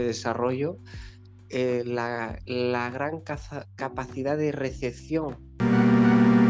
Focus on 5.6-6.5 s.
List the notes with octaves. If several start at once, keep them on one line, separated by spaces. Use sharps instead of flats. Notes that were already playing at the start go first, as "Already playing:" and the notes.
Already playing: B2 G3 A#3
F#5
F#5